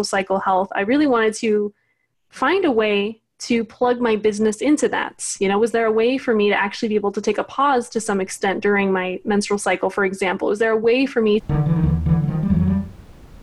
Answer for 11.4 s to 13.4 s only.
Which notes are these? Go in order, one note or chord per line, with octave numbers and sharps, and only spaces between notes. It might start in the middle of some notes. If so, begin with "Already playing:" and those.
D3 D#3
D3 E3
D#3
D#2 D3 E3
D3 E3
D3
F#3
D#3 F3
G3
F2 E3 F#3
F#3
F3 G3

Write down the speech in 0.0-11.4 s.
cycle health, I really wanted to find a way to plug my business into that. You know, was there a way for me to actually be able to take a pause to some extent during my menstrual cycle, for example? Is there a way for me